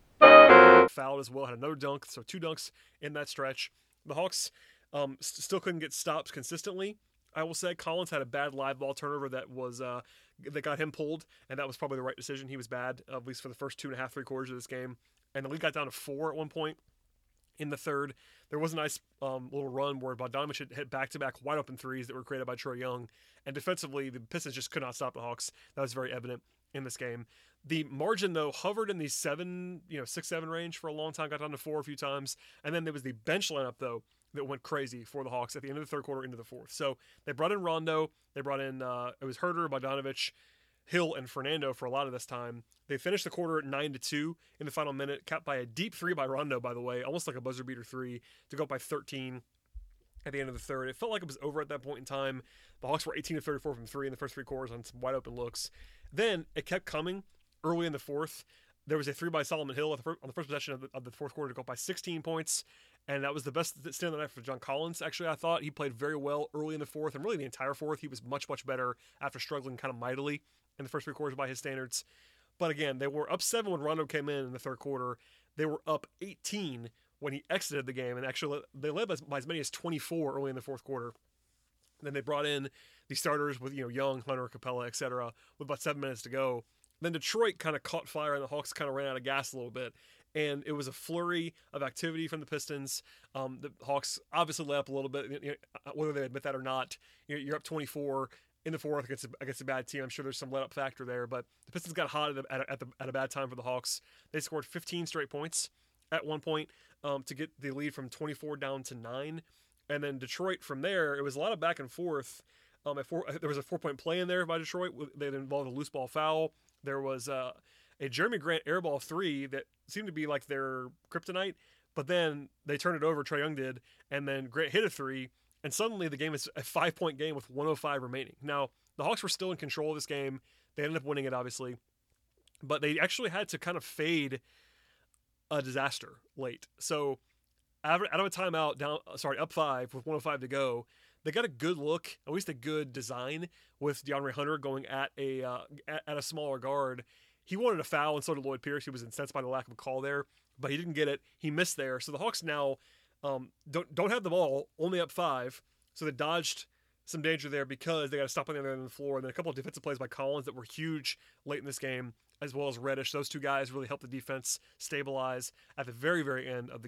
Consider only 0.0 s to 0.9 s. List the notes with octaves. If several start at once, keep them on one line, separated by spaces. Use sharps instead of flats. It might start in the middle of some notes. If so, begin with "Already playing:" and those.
D#2 C#4 D#5
F2 F#3 A#3 A#4 C5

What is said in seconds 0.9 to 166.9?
fouled as well, had another dunk, so two dunks in that stretch. The Hawks um, st- still couldn't get stops consistently. I will say Collins had a bad live ball turnover that was uh, that got him pulled, and that was probably the right decision. He was bad, at least for the first two and a half, three quarters of this game, and the league got down to four at one point in the third. There was a nice um, little run where Bogdanovich had hit back-to-back wide open threes that were created by Trae Young, and defensively the Pistons just could not stop the Hawks. That was very evident in this game. The margin though hovered in the seven, you know, six seven range for a long time, got down to four a few times, and then there was the bench lineup though that went crazy for the Hawks at the end of the third quarter into the fourth. So they brought in Rondo, they brought in uh, it was Huerter, Bogdanovich. Hill and Fernando for a lot of this time. They finished the quarter at nine to two in the final minute, capped by a deep three by Rondo, by the way, almost like a buzzer beater three to go up by 13 at the end of the third. It felt like it was over at that point in time. The Hawks were 18 to 34 from three in the first three quarters on some wide open looks. Then it kept coming early in the fourth. There was a three by Solomon Hill on the first possession of the, of the fourth quarter to go up by 16 points, and that was the best stand of the night for John Collins. Actually, I thought he played very well early in the fourth, and really the entire fourth. He was much much better after struggling kind of mightily in the first three quarters by his standards. But again, they were up seven when Rondo came in in the third quarter. They were up 18 when he exited the game, and actually they led by as many as 24 early in the fourth quarter. Then they brought in the starters with you know Young, Hunter, Capela, etc. With about seven minutes to go. Then Detroit kind of caught fire, and the Hawks kind of ran out of gas a little bit. And it was a flurry of activity from the Pistons. Um, the Hawks obviously let up a little bit, you know, whether they admit that or not. You're up 24 in the fourth against a, against a bad team. I'm sure there's some let up factor there, but the Pistons got hot at, a, at, the, at a bad time for the Hawks. They scored 15 straight points at one point um, to get the lead from 24 down to nine, and then Detroit from there. It was a lot of back and forth. Um, four, there was a four point play in there by Detroit that involved a loose ball foul. There was uh, a Jerami Grant airball three that seemed to be like their kryptonite, but then they turned it over. Trae Young did, and then Grant hit a three, and suddenly the game is a five point game with 105 remaining. Now the Hawks were still in control of this game. They ended up winning it, obviously, but they actually had to kind of fade a disaster late. So out of a timeout, down sorry, up five with 105 to go, they got a good look, at least a good design with DeAndre Hunter going at a uh, at, at, a smaller guard. He wanted a foul, and so did Lloyd Pierce. He was incensed by the lack of a call there, but he didn't get it. He missed there, so the Hawks now um, don't don't have the ball, only up five. So they dodged some danger there because they got to stop on the other end of the floor. And then a couple of defensive plays by Collins that were huge late in this game, as well as Reddish. Those two guys really helped the defense stabilize at the very, very end of the